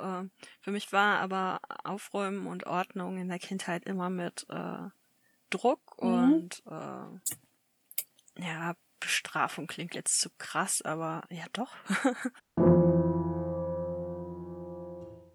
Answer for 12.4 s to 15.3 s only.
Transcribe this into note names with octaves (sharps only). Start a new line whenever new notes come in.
F2 E3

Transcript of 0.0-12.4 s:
Äh, für mich war aber Aufräumen und Ordnung in der Kindheit immer mit äh, Druck mhm. und äh, ja, Bestrafung klingt jetzt zu krass, aber ja doch.